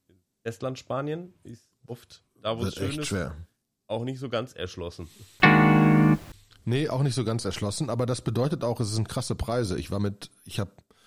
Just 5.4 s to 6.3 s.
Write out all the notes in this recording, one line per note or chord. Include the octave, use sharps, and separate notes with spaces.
D#3 G#3 A#3 D4 F#4